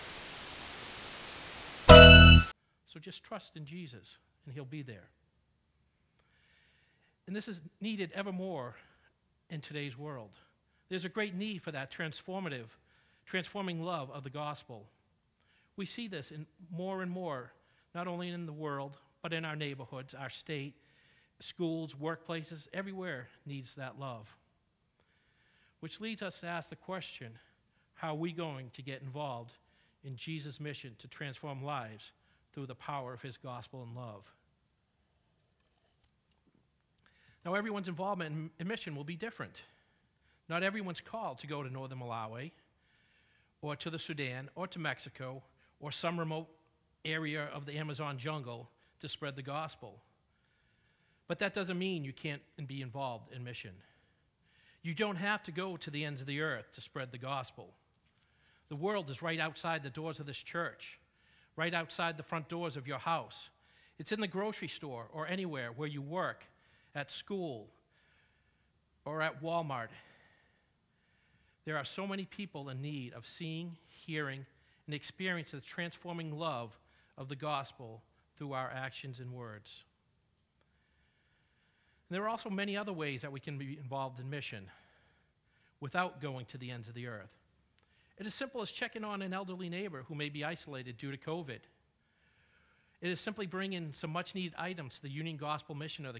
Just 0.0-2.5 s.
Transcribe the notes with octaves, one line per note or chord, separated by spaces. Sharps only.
E1 E2 B4 D#5 E5 E6 F#6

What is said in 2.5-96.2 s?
So just trust in Jesus, and He'll be there. And this is needed ever more in today's world. There's a great need for that transformative transforming love of the gospel. We see this in more and more not only in the world, but in our neighborhoods, our state, schools, workplaces, everywhere needs that love. Which leads us to ask the question how are we going to get involved in Jesus' mission to transform lives through the power of his gospel and love? Now, everyone's involvement in mission will be different. Not everyone's called to go to northern Malawi or to the Sudan or to Mexico or some remote area of the Amazon jungle to spread the gospel. But that doesn't mean you can't be involved in mission. You don't have to go to the ends of the earth to spread the gospel. The world is right outside the doors of this church, right outside the front doors of your house. It's in the grocery store or anywhere where you work, at school, or at Walmart. There are so many people in need of seeing, hearing, and experiencing the transforming love of the gospel through our actions and words. And there are also many other ways that we can be involved in mission without going to the ends of the earth. It is simple as checking on an elderly neighbor who may be isolated due to COVID. It is simply bringing some much needed items to the Union Gospel Mission or the